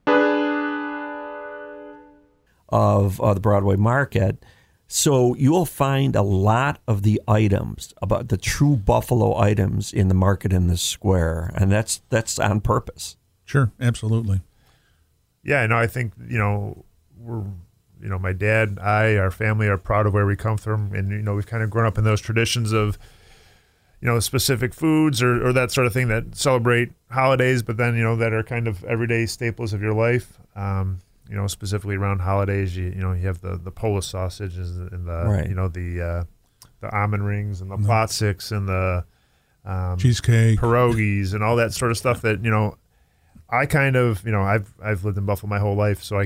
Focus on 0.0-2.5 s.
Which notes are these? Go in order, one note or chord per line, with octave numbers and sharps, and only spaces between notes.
D4 G#4 B4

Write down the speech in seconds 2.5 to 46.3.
of uh, the Broadway market. So you'll find a lot of the items about the true Buffalo items in the market in the square, and that's that's on purpose. Sure, absolutely. Yeah, no, I think you know we're you know my dad, I, our family are proud of where we come from, and you know we've kind of grown up in those traditions of you know specific foods or, or that sort of thing that celebrate holidays, but then you know that are kind of everyday staples of your life. Um, you know, specifically around holidays, you you know you have the the Polish sausages and the Right. you know the uh, the almond rings and the placeks and the um, Cheesecake. pierogies and all that sort of stuff that you know I kind of you know I've I've lived in Buffalo my whole life so I